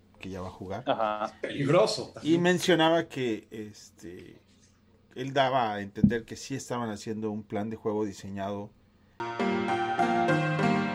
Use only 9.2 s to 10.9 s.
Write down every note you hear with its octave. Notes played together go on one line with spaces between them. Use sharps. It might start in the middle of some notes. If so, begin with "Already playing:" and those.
Already playing: A#2 A#5
G3 A#3
A#2 G5
F3 A#3 F5
D#3 C5
G3 A#3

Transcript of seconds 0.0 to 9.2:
que ya va a jugar. ajá, Peligroso. Y mencionaba que este él daba a entender que sí estaban haciendo un plan de juego diseñado